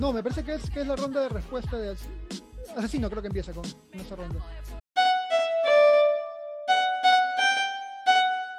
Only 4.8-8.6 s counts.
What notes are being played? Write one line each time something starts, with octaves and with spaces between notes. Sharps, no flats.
F#5
E5
D5
F#5
F#5
G5
F#5